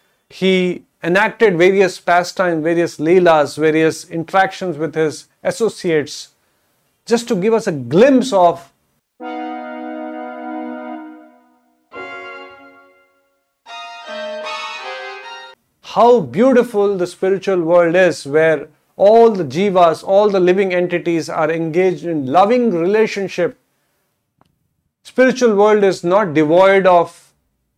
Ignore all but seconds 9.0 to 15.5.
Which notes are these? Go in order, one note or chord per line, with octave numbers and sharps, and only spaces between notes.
B3 D#4 F5 F#5
C#4 F#4 A#4 F5 C6
F5 A#5 D#6
A3 D#5 E5 G6
A5 A#5 C#6 D#6 E6 F#6
G4 G#4 C5 F#5
A#5 F6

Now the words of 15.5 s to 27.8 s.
how beautiful the spiritual world is, where all the jivas, all the living entities are engaged in loving relationship spiritual world is not devoid of